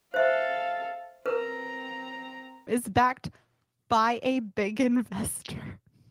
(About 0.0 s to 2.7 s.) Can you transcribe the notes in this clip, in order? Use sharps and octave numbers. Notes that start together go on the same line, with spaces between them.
A4 C5 E5 F5
C4 A#4 B4 A#5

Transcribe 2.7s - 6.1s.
is backed by a big investor.